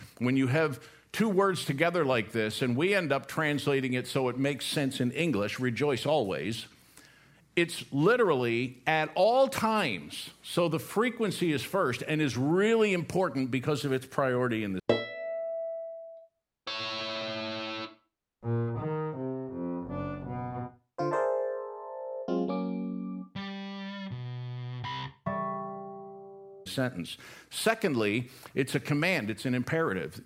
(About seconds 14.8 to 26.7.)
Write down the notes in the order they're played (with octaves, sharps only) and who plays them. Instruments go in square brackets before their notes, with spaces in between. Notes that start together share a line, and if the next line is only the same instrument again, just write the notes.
[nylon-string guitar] E5
[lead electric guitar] E4 C#5
[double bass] A#2
D#3
C3
F2
F#1 D4
B2
[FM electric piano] D3 F4 C5
G#4 A#4 C5 D5 E5 A5
F#3 G#3 C4 F4
F#3 A#3 C#4 D6
[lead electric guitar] G3
B2
C2 B5
[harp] G3 E5 C#6 A6 B6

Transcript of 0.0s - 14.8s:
When you have two words together like this, and we end up translating it so it makes sense in English rejoice always. It's literally at all times. So the frequency is first and is really important because of its priority in the